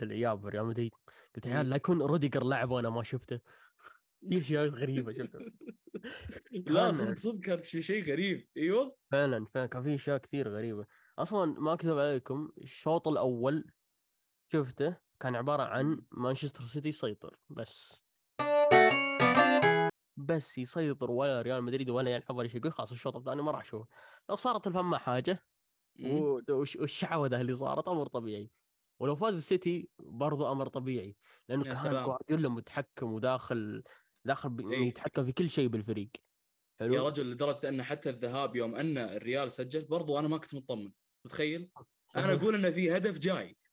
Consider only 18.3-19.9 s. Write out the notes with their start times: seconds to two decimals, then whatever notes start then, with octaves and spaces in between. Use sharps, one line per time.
18.39 D4
18.71 A3 F#4 A4
18.91 C#4
19.20 F3 B3 D4
19.35 C4 D4 F4
19.62 E3 G#4